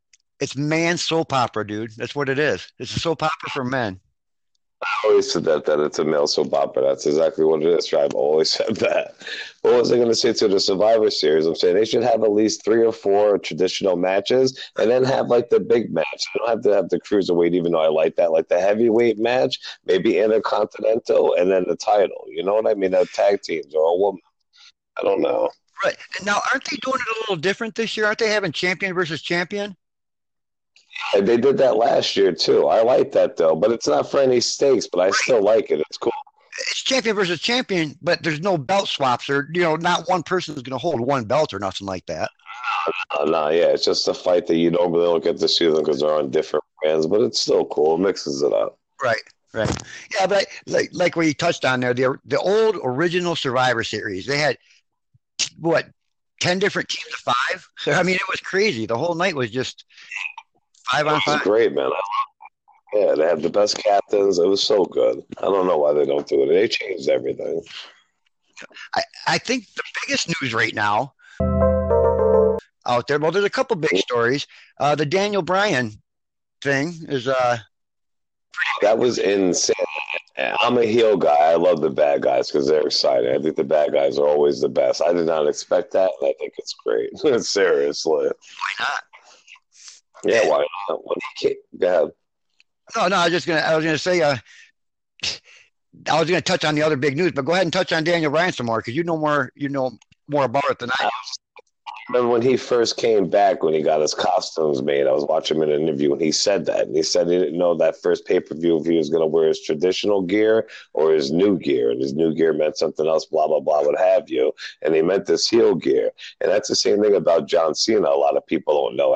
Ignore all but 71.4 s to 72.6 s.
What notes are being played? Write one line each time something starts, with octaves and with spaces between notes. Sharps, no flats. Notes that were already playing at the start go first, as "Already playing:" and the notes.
Already playing: E2 C3 G3 C5 E5
C5 E5
A#4 D5
A#4 D5
A4 C5
A4 C5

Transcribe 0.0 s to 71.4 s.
it's man soap opera, dude. That's what it is. It's a soap opera for men. I always said that that it's a male soap opera. That's exactly what it is. I've always said that. What was I going to say to the Survivor Series? I'm saying they should have at least three or four traditional matches, and then have like the big match. You don't have to have the cruiserweight, even though I like that. Like the heavyweight match, maybe intercontinental, and then the title. You know what I mean? A tag teams or a woman. I don't know. Right now, aren't they doing it a little different this year? Aren't they having champion versus champion? And they did that last year too. I like that though, but it's not for any stakes. But I right. still like it. It's cool. It's champion versus champion, but there's no belt swaps, or you know, not one person is going to hold one belt or nothing like that. No, no, yeah, it's just a fight that you don't really to see them because they're on different brands, but it's still cool. It mixes it up. Right, right, yeah, but like like what you touched on there, the the old original Survivor Series, they had what ten different teams of five. I mean, it was crazy. The whole night was just Five on five. Great, man. Yeah, they had the best captains. It was so good. I don't know why they don't do it. They changed everything. I, I think the biggest news right now